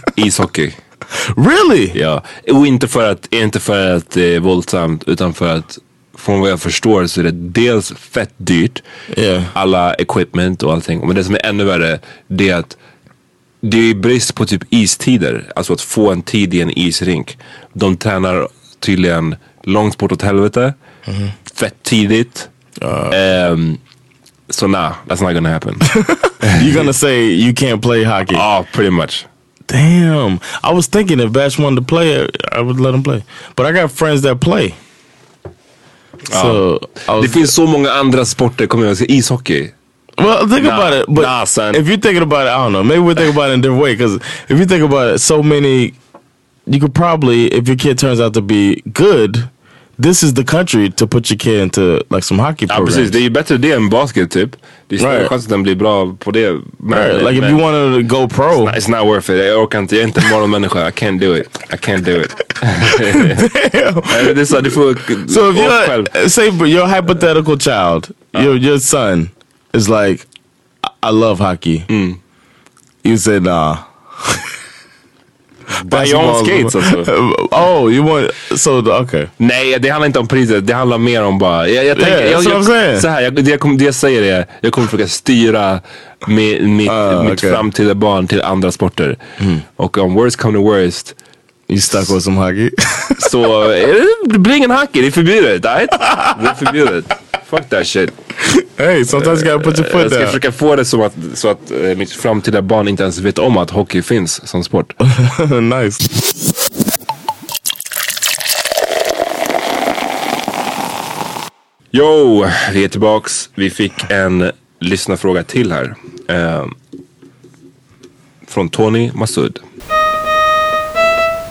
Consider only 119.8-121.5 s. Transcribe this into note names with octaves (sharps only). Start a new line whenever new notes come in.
D#5
D#5
E5